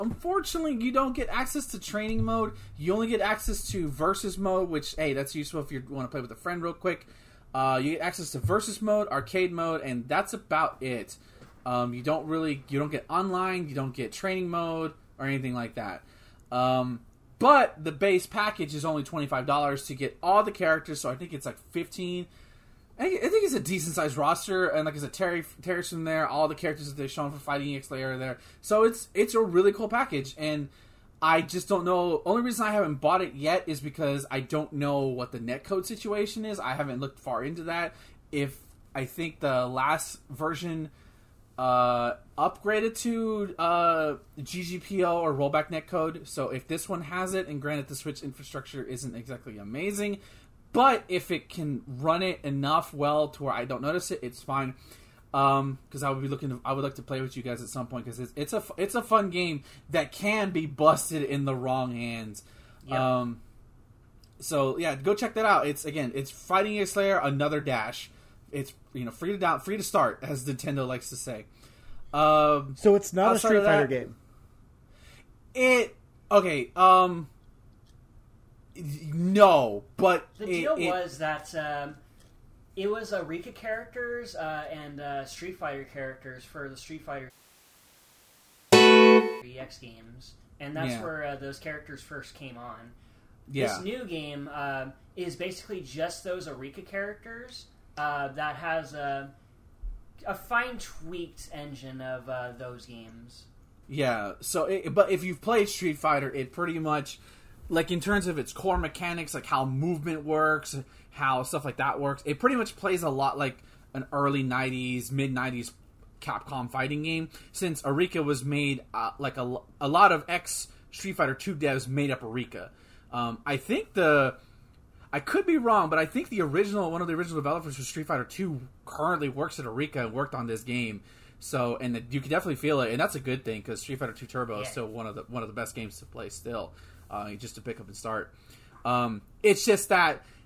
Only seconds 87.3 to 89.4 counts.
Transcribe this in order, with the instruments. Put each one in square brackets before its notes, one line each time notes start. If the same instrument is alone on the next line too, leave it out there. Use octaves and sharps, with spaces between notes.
[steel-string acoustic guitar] A3 F#4 B4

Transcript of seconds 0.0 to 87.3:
Unfortunately, you don't get access to training mode. You only get access to versus mode, which hey, that's useful if you want to play with a friend real quick. Uh, you get access to versus mode, arcade mode, and that's about it. Um, you don't really you don't get online, you don't get training mode or anything like that. Um, but the base package is only twenty five dollars to get all the characters. So I think it's like fifteen. I think, it's a decent sized roster, and like I said, Terry Terry's from there. All the characters that they've shown for Fighting EX Layer are there. So it's it's a really cool package, and I just don't know. Only reason I haven't bought it yet is because I don't know what the netcode situation is. I haven't looked far into that. If I think the last version uh, upgraded to uh, GGPO or rollback netcode. So if this one has it, and granted the Switch infrastructure isn't exactly amazing, but if it can run it enough well to where I don't notice it, it's fine. Because I would be looking, to, I would like to play with you guys at some point because it's, it's a it's a fun game that can be busted in the wrong hands. Yep. Um, so yeah, go check that out. It's again, it's Fighting EX Layer, another dash. It's you know free to down, free to start, as Nintendo likes to say. Um, So it's not a Street Fighter that- game. it okay. Um, no, but The it- deal it- was that um, it was uh, Rika characters uh, and uh, Street Fighter characters for the Street Fighter